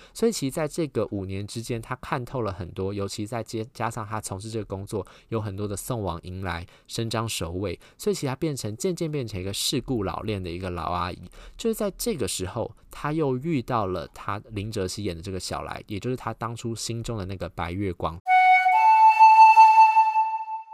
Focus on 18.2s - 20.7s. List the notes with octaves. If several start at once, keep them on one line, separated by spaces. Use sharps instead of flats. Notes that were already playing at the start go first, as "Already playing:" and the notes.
F#5
A5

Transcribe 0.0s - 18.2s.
所以其实在这个五年之间，他看透了很多，尤其在接加上他从事这个工作，有很多的送往迎来、伸张首尾，所以其实他变成渐渐变成一个世故老练的一个老阿姨。就是在这个时候，他又遇到了他林哲熹演的这个小来，也就是他当初心中的那个白月光。